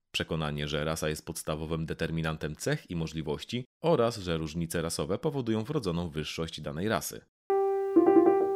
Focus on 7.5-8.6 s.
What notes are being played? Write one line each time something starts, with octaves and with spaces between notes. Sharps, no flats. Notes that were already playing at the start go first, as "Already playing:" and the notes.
Already playing: G4
F4
G4
F4
G4
G4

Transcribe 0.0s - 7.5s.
przekonanie, że rasa jest podstawowym determinantem cech i możliwości oraz że różnice rasowe powodują wrodzoną wyższość danej rasy.